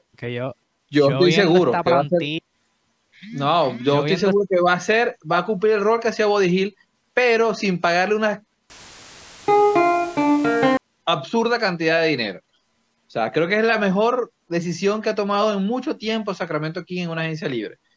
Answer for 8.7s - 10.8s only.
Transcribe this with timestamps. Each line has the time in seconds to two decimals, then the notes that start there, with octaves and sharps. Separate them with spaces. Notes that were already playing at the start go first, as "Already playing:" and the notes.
9.48 G#4
9.75 F4
10.17 D4
10.44 A#3
10.63 C4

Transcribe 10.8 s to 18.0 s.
absurda cantidad de dinero. O sea, creo que es la mejor decisión que ha tomado en mucho tiempo Sacramento King en una agencia libre.